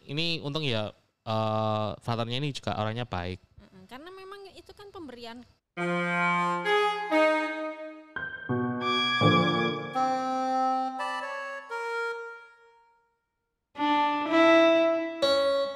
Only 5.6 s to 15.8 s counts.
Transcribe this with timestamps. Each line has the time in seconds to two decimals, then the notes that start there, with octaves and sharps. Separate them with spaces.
5.78 F3
6.64 G#4
7.11 D#4
8.16 G6
8.49 B2
8.83 D6 G#6
9.21 A#2 D3 F3
9.95 C4
10.99 D5 A5 B5
11.22 C#5
11.70 A#4
13.78 D4
14.29 E4
15.22 C#4